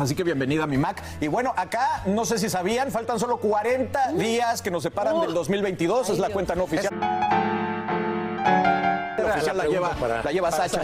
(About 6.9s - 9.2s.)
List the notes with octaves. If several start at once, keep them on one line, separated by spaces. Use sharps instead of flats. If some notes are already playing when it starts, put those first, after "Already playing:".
Already playing: G#2 F3 A3
F#5 G#5
G#5
G#2 F3 A3 G5 A5
G#2 F3 A3
G5
G2 D3 F#3 F#5 G#5
F5 G5
F5 G5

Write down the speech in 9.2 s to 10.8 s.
Esa La oficial la la, lleva, para- la lleva para Sacha, Sacha.